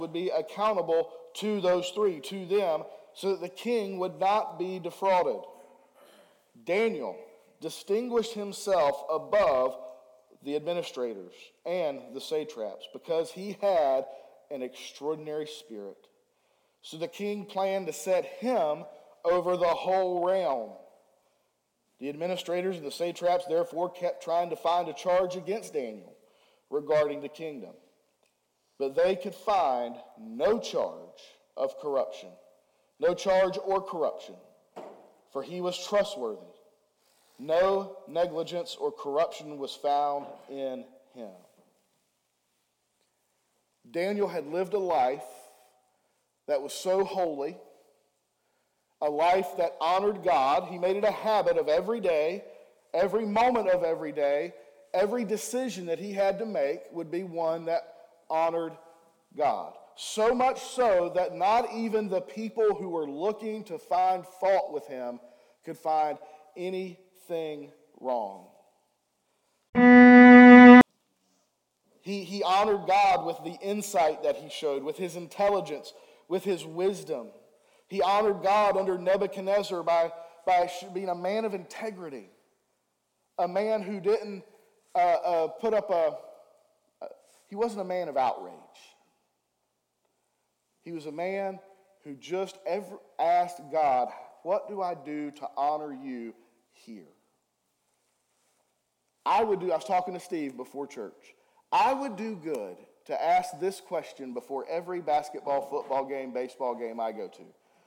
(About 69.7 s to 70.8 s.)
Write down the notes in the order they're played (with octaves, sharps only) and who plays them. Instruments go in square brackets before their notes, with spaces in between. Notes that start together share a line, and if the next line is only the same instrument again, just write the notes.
[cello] B3